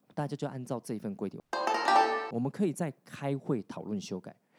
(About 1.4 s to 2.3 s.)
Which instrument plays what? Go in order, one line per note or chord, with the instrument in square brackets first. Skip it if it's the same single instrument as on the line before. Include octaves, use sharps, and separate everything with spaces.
[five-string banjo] G3 C5
A4
A#4
A#3 D4 G4
A4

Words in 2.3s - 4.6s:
我们可以在开会讨论修改，